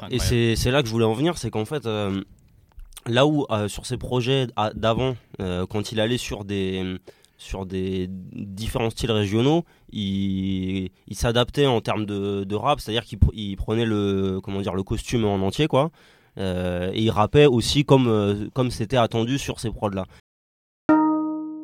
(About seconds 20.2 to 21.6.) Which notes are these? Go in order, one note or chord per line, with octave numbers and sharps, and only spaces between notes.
D#4